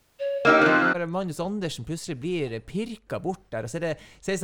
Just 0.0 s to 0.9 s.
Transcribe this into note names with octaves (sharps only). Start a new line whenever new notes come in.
C#5
A#3 D#4 G4 E6
F3 C4 F#6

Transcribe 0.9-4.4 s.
bare Magnus Andersen plutselig blir pirka bort der, og så er det, så er det